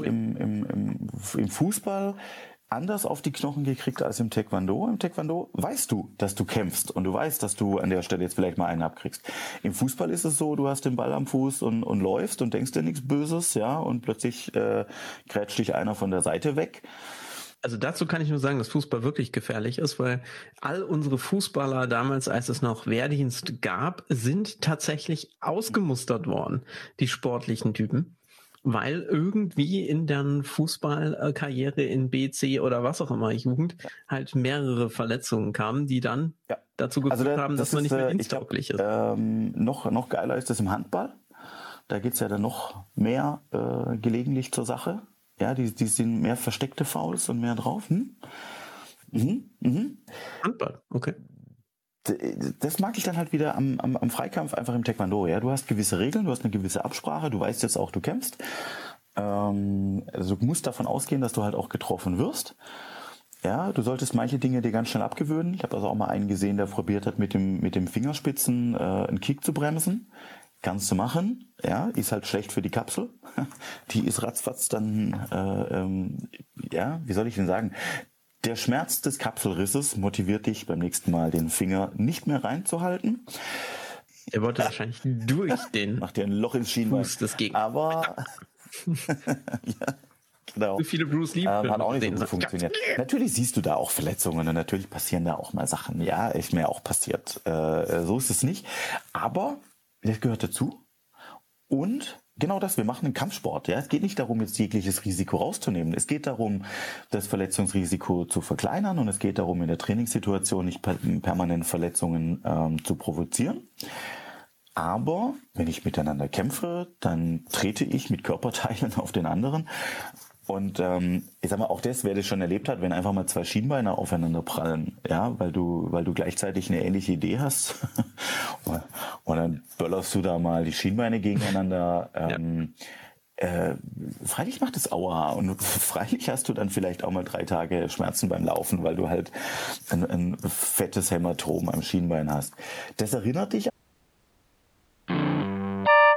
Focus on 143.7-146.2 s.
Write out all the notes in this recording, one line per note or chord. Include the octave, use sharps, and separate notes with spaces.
F2 D3
G2
D5 A#5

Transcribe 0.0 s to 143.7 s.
im, im, im, im Fußball anders auf die Knochen gekriegt als im Taekwondo. Im Taekwondo weißt du, dass du kämpfst und du weißt, dass du an der Stelle jetzt vielleicht mal einen abkriegst. Im Fußball ist es so, du hast den Ball am Fuß und, und läufst und denkst dir nichts Böses, ja, und plötzlich äh, grätscht dich einer von der Seite weg also dazu kann ich nur sagen, dass Fußball wirklich gefährlich ist, weil all unsere Fußballer damals, als es noch Wehrdienst gab, sind tatsächlich ausgemustert worden, die sportlichen Typen, weil irgendwie in deren Fußballkarriere in BC oder was auch immer Jugend halt mehrere Verletzungen kamen, die dann ja. dazu geführt also da, haben, dass das man nicht mehr äh, diensttauglich ist. Ähm, noch, noch geiler ist das im Handball. Da geht's ja dann noch mehr äh, gelegentlich zur Sache. Ja, die, die sind mehr versteckte Fouls und mehr drauf. Hm? Mhm. Mhm. Handball, okay. Das mag ich dann halt wieder am, am, am Freikampf einfach im Taekwondo. Ja, du hast gewisse Regeln, du hast eine gewisse Absprache, du weißt jetzt auch, du kämpfst. Ähm, also du musst davon ausgehen, dass du halt auch getroffen wirst. Ja, du solltest manche Dinge dir ganz schnell abgewöhnen. Ich habe also auch mal einen gesehen, der probiert hat, mit dem, mit dem Fingerspitzen äh, einen Kick zu bremsen. Kannst du machen, ja, ist halt schlecht für die Kapsel. Die ist ratzfatz dann, äh, ähm, ja, wie soll ich denn sagen? Der Schmerz des Kapselrisses motiviert dich beim nächsten Mal den Finger nicht mehr reinzuhalten. Er wollte wahrscheinlich durch den Macht dir ein Loch ins Schienbein. Fuß des Gegners. Aber ja, genau. So viele Bruce Lee ähm, hat auch nicht so gut funktioniert. Natürlich siehst du da auch Verletzungen und natürlich passieren da auch mal Sachen. Ja, ist mir auch passiert. Äh, so ist es nicht. Aber das gehört dazu. Und genau das, wir machen einen Kampfsport. Ja, es geht nicht darum, jetzt jegliches Risiko rauszunehmen. Es geht darum, das Verletzungsrisiko zu verkleinern und es geht darum, in der Trainingssituation nicht permanent Verletzungen ähm, zu provozieren. Aber wenn ich miteinander kämpfe, dann trete ich mit Körperteilen auf den anderen. Und ähm, ich sag mal, auch das, wer das schon erlebt hat, wenn einfach mal zwei Schienbeine aufeinander prallen, ja, weil du, weil du gleichzeitig eine ähnliche Idee hast. und dann böllerst du da mal die Schienbeine gegeneinander. Ähm, ja. äh, freilich macht es Aua und freilich hast du dann vielleicht auch mal drei Tage Schmerzen beim Laufen, weil du halt ein, ein fettes Hämatom am Schienbein hast. Das erinnert dich